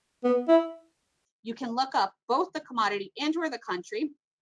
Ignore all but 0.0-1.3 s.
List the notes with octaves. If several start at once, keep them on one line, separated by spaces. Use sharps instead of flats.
B3
E4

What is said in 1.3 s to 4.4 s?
you can look up both the commodity and or the country